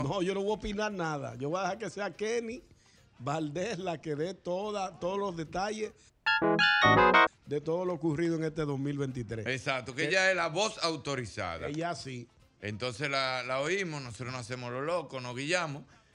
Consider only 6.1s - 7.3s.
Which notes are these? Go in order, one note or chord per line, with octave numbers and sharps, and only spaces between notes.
A5 F6 G#6
E3 G#3
G#5 F6 F#6 A6
A1 D4 F#4 D#5 C#6 A#6
F#3 B3 G#4 B4 C5
E4 A#4 C5 D#5 F#5 C#6